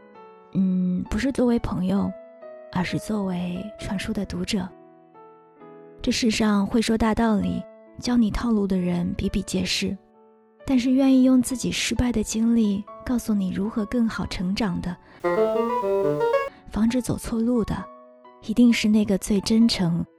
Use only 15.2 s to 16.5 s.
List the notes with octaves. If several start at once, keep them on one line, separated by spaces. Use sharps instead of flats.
F3
A3
A#3
B4
G3
D3
A#4
C#5